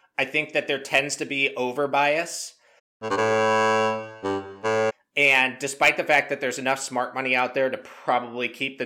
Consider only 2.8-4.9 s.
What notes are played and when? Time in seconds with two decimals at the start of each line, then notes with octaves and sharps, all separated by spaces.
3.02 A2
3.10 G2
3.17 A2
4.24 G2
4.64 A2